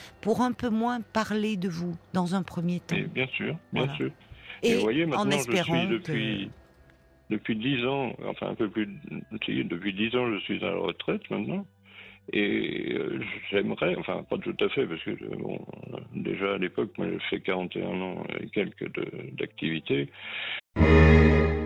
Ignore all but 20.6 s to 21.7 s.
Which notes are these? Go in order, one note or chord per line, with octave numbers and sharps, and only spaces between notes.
D#2 G#4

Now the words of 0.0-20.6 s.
pour un peu moins parler de vous dans un premier temps. Et bien sûr, bien Voilà. sûr. Et Et vous voyez, en maintenant, je espérant suis depuis, que... depuis 10 ans, enfin un peu plus, depuis 10 ans, je suis à la retraite maintenant. Et euh, j'aimerais, enfin pas tout à fait, parce que euh, bon, déjà à l'époque, moi j'ai fait 41 ans et quelques d'activité.